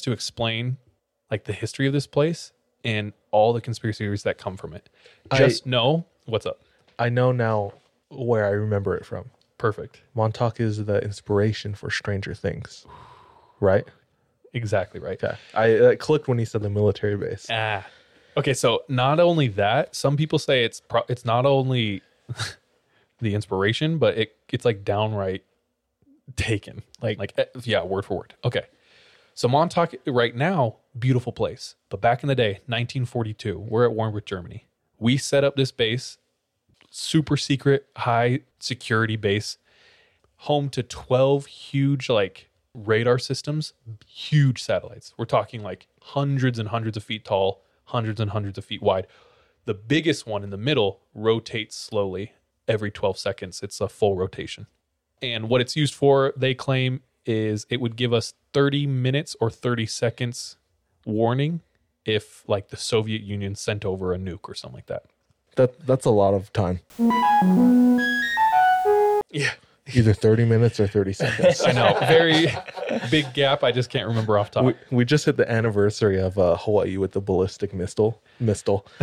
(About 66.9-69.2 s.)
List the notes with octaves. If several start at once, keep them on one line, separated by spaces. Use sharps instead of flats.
A#3
B5
G#5
F#3
B3
G#6
A#6
A5
F#5
G#4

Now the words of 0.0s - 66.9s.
to explain like the history of this place and all the conspiracies that come from it. Just know what's up. I know now where I remember it from. Perfect. Montauk is the inspiration for Stranger Things, right? Exactly right. Okay. I it clicked when he said the military base. Ah. Okay, so not only that, some people say it's pro- it's not only the inspiration, but it it's like downright taken. Like like eh, yeah, word for word. Okay. So Montauk right now, beautiful place. But back in the day, 1942, we're at war with Germany. We set up this base, super secret, high security base, home to 12 huge like radar systems, huge satellites. We're talking like hundreds and hundreds of feet tall, hundreds and hundreds of feet wide. The biggest one in the middle rotates slowly every 12 seconds. It's a full rotation. And what it's used for, they claim, is it would give us 30 minutes or 30 seconds warning if like the Soviet Union sent over a nuke or something like that. That that's a lot of time.